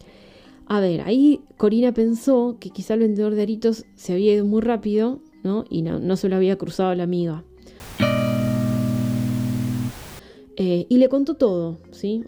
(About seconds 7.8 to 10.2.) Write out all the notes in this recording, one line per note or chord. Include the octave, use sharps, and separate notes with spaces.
G#2 B2 D5 D#5